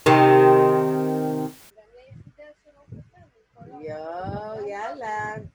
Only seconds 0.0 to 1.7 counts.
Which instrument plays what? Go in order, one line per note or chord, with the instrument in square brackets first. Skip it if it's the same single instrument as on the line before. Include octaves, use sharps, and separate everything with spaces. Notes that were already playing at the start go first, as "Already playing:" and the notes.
[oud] C3 D#3